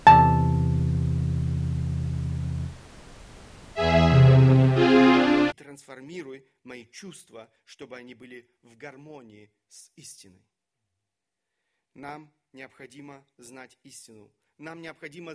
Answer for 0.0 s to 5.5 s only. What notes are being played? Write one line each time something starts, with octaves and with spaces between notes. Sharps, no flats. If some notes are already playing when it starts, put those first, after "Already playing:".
E2 C3 E3 A5
E2 G#4 E5
C3
C4 F4 G#4
D4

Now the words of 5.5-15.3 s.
трансформируй мои чувства, чтобы они были в гармонии с истиной. Нам необходимо знать истину. Нам необходимо